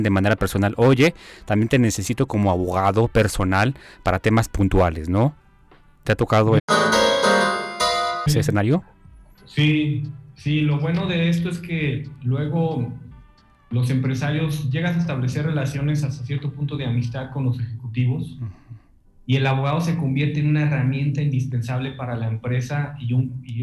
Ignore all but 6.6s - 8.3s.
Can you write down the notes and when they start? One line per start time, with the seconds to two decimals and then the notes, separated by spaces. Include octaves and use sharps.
6.69 A1 G#3 B3 D4 F#4 G5
6.92 C#4 E4 A#4 C5 C#5 E5
7.23 G3 G#3 A#3 C4 F4 F#4
7.41 F4
7.80 F4 B4 D#5 F5 B5 D6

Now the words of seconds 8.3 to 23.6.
ese escenario? Sí, Sí, lo bueno de esto es que luego los empresarios llegan a establecer relaciones hasta cierto punto de amistad con los ejecutivos y el abogado se convierte en una herramienta indispensable para la empresa y un, y